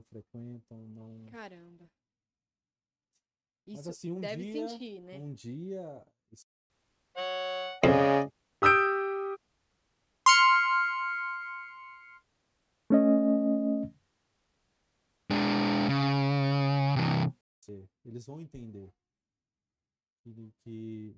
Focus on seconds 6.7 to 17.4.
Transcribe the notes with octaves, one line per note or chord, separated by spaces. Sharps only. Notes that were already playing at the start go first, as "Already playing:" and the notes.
C#5 F#5
F2 C#3 D5 D#5 G#5
G4 D#6 E6 G6 D7
C6 F6 C#7
A3 C#4 D#5
G#3 D4
C#3
C3 E3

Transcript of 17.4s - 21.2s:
eles vão entender que, que